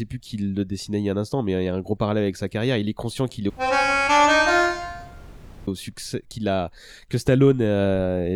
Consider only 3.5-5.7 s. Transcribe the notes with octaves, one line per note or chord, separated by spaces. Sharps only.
C4
C#4
D4
D#4
F4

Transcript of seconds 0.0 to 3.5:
plus qui le dessinait il y a un instant mais il y a un gros parallèle avec sa carrière il est conscient qu'il est